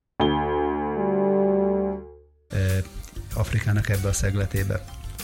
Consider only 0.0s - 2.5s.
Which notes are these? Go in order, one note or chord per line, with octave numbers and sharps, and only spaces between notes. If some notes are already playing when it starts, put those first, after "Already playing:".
D2 G7
G3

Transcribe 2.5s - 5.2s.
Afrikának ebbe a szegletébe?